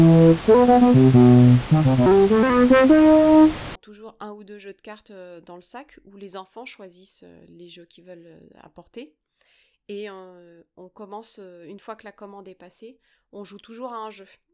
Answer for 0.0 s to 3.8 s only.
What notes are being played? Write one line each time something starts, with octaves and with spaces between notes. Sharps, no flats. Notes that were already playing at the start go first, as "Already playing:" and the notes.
Already playing: E3
A3
B3
B3
B3
C3
B2
D#3
C3
B2
F#3
G3
A3
C4
B3
C4
D#4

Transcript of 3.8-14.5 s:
toujours un ou deux jeux de cartes euh, dans le sac où les enfants choisissent euh, les jeux qu'ils veulent euh, apporter. Et on commence, une fois que la commande est passée, on joue toujours à un jeu.